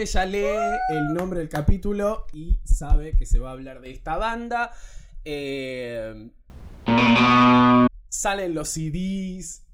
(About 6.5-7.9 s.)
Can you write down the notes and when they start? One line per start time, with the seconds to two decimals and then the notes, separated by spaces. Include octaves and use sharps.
6.88 A#2
6.97 B2
7.06 A#2
7.15 B2